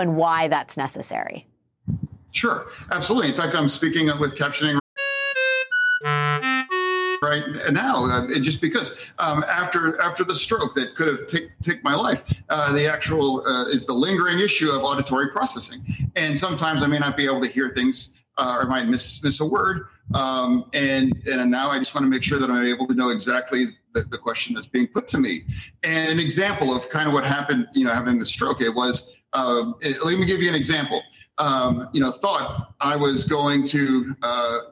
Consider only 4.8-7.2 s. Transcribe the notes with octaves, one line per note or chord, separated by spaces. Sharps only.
C#5
C5
F#6
D3
C4
F#4